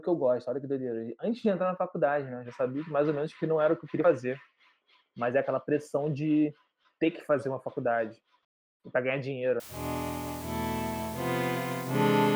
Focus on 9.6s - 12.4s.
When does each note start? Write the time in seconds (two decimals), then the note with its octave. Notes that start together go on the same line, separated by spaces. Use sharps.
9.71 E2 B2 G#3 D4
10.43 E2 B2 A3 E4 A4
11.15 C3 F3 B3 F4
11.87 C3 E3 G#3 D4 A4